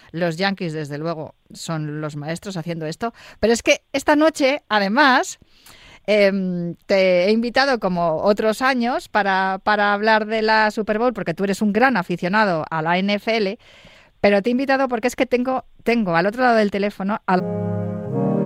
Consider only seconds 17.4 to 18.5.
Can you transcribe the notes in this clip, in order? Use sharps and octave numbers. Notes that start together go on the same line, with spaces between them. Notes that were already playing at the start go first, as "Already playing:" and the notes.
Already playing: G#2 F3 G#3
C3 D#3 G3 A#3 C#4